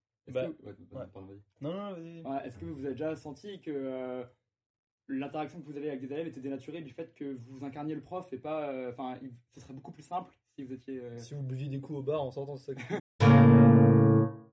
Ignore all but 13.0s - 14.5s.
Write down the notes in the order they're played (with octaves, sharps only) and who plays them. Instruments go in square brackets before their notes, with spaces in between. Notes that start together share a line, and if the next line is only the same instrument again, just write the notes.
[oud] A2 C#3 A#3